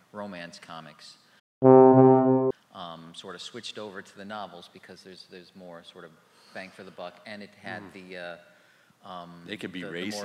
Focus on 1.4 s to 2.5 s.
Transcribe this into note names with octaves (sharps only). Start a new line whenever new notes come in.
C3
C3